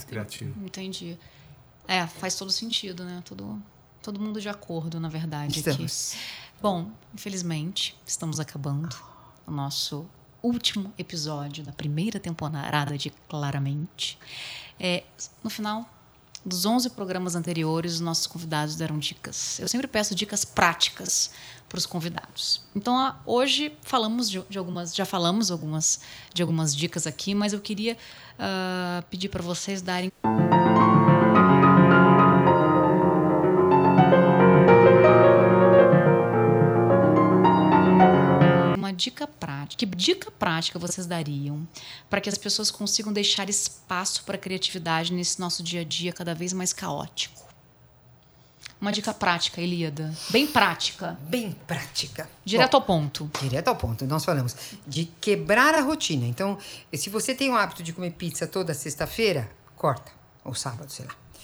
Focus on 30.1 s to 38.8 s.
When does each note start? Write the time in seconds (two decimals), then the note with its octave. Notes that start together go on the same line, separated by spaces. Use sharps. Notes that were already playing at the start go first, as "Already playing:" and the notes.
30.24 A2 A5
30.38 F3
30.52 F3 A#5
30.66 A2
30.76 C6
30.80 A2 C#6
30.94 F3
31.08 F3
31.21 A2
31.35 F#2 D#6
31.49 C#3
31.63 F#2 D#6
31.77 F3
31.91 F#2 F6
32.05 C#3
32.18 F#2 D#6
32.32 F3
32.46 F2 A#5
32.60 D#3
32.74 F2
32.83 F#3 A5
33.01 F2
33.15 D#3
33.29 F2
33.43 F#3
33.57 F#2
33.71 C#3 A5
33.84 F#2 A5
33.98 F3 F#5
34.12 F#2 C5
34.26 C#3
34.39 F#2 A#4
34.54 F3
34.68 A#2 A#4
34.82 F#3 C5
34.95 F#3
35.04 A#2 D#5
35.23 A#2 C#5
35.37 F#3
35.41 C#5
35.50 F#3
35.60 C#5
35.65 A#2
35.73 C#5
35.78 A#2 C5
35.92 F3
36.06 F3 A#4
36.19 A#2
36.33 A#2 A4
36.47 F3
36.61 F3
36.75 A#2
36.90 F#2 C#5
37.03 D#3
37.16 F#2 C6
37.31 F#3
37.44 F#2 A#5
37.58 D#3
37.72 F#2 A5
37.85 F#3
38.00 F2 F#5
38.14 C#3
38.27 F2
38.41 F3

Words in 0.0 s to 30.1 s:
criativa. Entendi. É, faz todo sentido, né? Todo, todo mundo de acordo, na verdade. Estamos. Aqui. Bom, infelizmente, estamos acabando o nosso último episódio da primeira temporada de Claramente. É, no final, dos 11 programas anteriores, os nossos convidados deram dicas. Eu sempre peço dicas práticas para os convidados. Então, hoje falamos de, de, algumas, já falamos algumas de algumas dicas aqui, mas eu queria uh, pedir para vocês darem